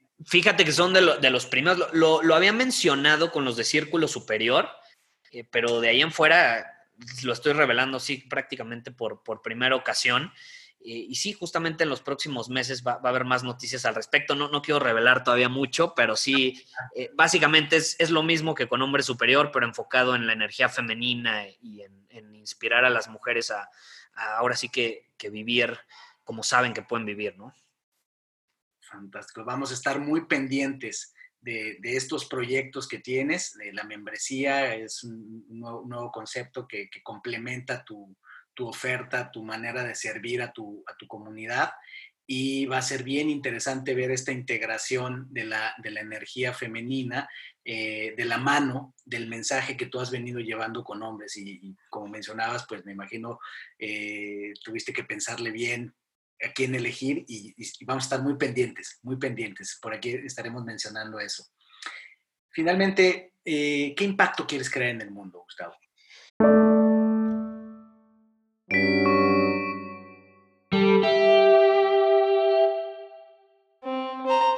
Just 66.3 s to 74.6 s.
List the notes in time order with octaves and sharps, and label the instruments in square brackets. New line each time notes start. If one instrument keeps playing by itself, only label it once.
[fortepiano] A3 D5
[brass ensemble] G2 F#3 C#4 [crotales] B6 D7
[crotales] C#6
[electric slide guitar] G3 [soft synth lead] A4
[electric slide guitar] G4 [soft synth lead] E5
[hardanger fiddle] C4
C5 A#5